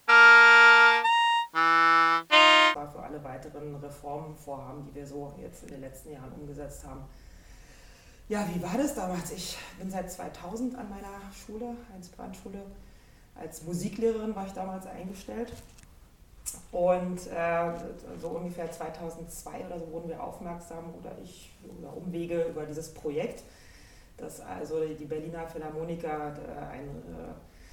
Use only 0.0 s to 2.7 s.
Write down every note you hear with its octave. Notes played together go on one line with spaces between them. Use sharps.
A#3 A5 F6
A#5
E3
D#4 F4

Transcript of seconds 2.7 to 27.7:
war für alle weiteren Reformvorhaben, die wir so jetzt in den letzten Jahren umgesetzt haben. Ja, wie war das damals? Ich bin seit 2000 an meiner Schule, Heinz-Brandt-Schule. Als Musiklehrerin war ich damals eingestellt. Und äh, so ungefähr 2002 oder so wurden wir aufmerksam oder ich über Umwege über dieses Projekt, dass also die Berliner Philharmoniker äh, ein äh,